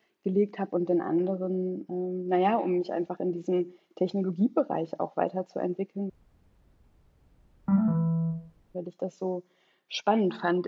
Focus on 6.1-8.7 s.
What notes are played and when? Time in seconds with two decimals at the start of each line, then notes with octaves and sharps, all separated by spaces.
7.68 G3
7.78 A3
7.88 E3